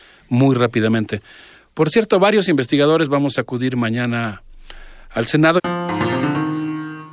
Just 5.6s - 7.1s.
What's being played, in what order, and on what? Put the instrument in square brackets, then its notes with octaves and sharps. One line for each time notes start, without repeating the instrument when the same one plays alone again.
[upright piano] F3
G#2
A#2
C3
D3
D#3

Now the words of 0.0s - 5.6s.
muy rápidamente. Por cierto, varios investigadores vamos a acudir mañana al Senado.